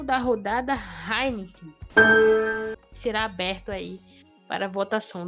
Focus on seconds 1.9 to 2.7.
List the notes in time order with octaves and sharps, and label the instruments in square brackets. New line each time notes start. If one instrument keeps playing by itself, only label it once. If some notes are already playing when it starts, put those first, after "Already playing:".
[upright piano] A3 A4 G6